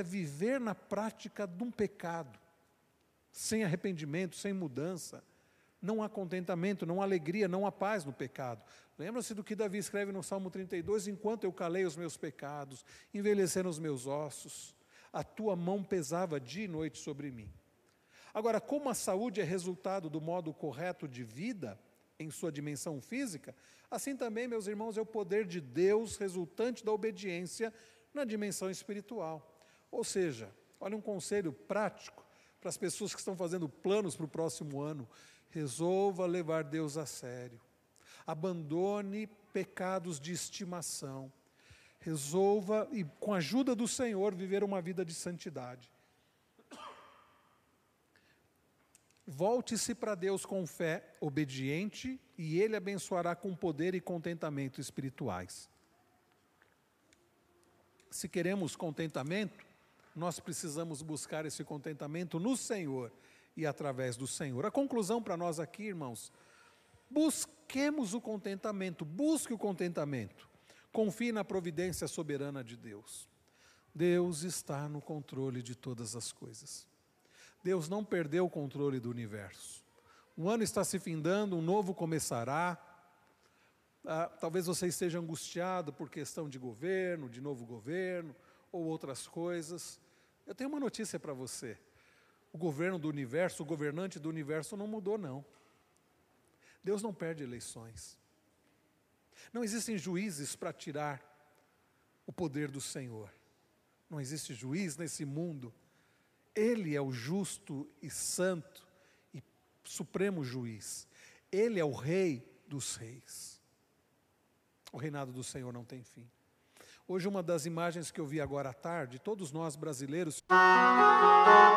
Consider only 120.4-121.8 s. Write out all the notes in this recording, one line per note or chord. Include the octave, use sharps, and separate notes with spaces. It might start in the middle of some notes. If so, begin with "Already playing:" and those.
F#3 F#4
B3
F#4 G#4
A4
F#3 G#4
G#3 F#4 A4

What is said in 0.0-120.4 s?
viver na prática de um pecado, sem arrependimento, sem mudança. Não há contentamento, não há alegria, não há paz no pecado. Lembra-se do que Davi escreve no Salmo 32: Enquanto eu calei os meus pecados, envelheceram os meus ossos, a tua mão pesava dia e noite sobre mim. Agora, como a saúde é resultado do modo correto de vida, em sua dimensão física, assim também, meus irmãos, é o poder de Deus resultante da obediência na dimensão espiritual. Ou seja, olha um conselho prático para as pessoas que estão fazendo planos para o próximo ano: resolva levar Deus a sério. Abandone pecados de estimação. Resolva, e com a ajuda do Senhor, viver uma vida de santidade. Volte-se para Deus com fé obediente e Ele abençoará com poder e contentamento espirituais. Se queremos contentamento, nós precisamos buscar esse contentamento no Senhor e através do Senhor. A conclusão para nós aqui, irmãos, busquemos o contentamento, busque o contentamento. Confie na providência soberana de Deus. Deus está no controle de todas as coisas. Deus não perdeu o controle do universo. Um ano está se findando, um novo começará. Ah, talvez você esteja angustiado por questão de governo, de novo governo, ou outras coisas. Eu tenho uma notícia para você. O governo do universo, o governante do universo não mudou, não. Deus não perde eleições. Não existem juízes para tirar o poder do Senhor. Não existe juiz nesse mundo ele é o justo e santo e supremo juiz. Ele é o rei dos reis. O reinado do Senhor não tem fim. Hoje, uma das imagens que eu vi agora à tarde, todos nós brasileiros